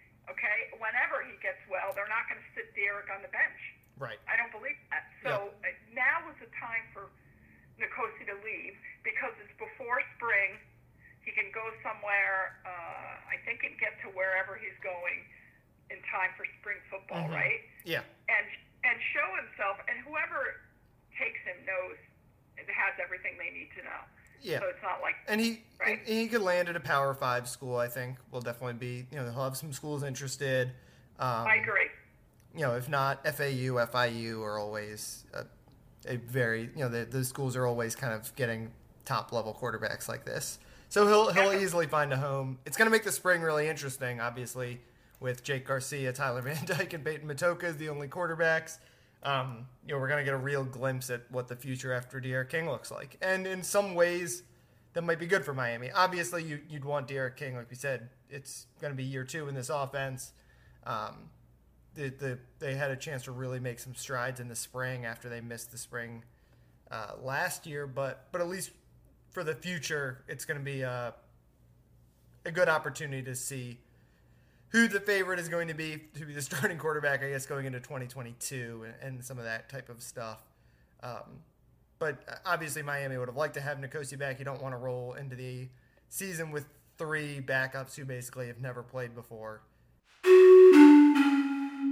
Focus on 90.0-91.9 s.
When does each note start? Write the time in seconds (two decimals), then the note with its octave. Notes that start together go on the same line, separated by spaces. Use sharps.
90.25 F#4
90.73 D4
91.15 C#4